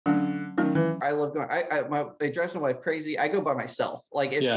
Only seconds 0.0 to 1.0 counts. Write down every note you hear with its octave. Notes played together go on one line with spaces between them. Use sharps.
D3 F#3 A3 C#4
D#3 F#3 A3 C#4
E3